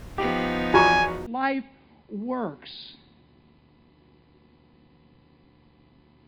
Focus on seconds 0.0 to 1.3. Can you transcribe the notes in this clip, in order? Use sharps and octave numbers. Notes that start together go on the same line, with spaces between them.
F3 B3 D#4 G4
E2 F4 F#4 G#5 A#5 C#6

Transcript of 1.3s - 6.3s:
life works.